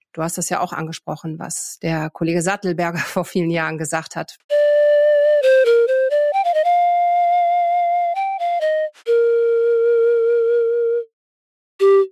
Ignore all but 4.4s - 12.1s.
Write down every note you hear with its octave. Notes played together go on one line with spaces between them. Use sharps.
D5
C5
A#4
C5
D5
G5
F5
D#5
F5
G5
F5
D#5
A#4
G4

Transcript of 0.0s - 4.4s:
Du hast das ja auch angesprochen, was der Kollege Sattelberger vor vielen Jahren gesagt hat,